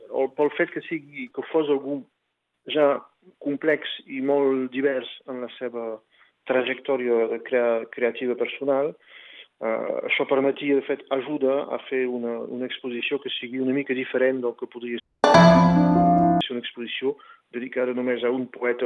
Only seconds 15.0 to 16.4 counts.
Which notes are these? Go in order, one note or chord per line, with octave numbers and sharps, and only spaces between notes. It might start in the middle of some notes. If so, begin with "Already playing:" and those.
D4
F3 E4
C4
D4
F4
E4